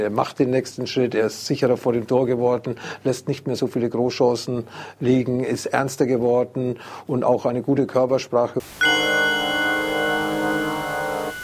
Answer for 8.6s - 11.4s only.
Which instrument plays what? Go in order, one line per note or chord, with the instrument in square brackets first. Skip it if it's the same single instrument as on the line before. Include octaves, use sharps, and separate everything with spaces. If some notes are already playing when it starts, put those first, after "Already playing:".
[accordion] G#2 D3 D#3 [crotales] F#6 C7 F#7